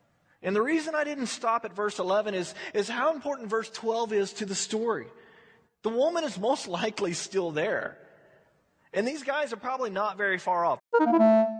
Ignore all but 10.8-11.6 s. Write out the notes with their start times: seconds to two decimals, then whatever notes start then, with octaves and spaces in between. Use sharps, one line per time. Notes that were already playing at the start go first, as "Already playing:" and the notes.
10.94 A#4
11.00 D#4
11.06 A#3
11.13 E4
11.19 A3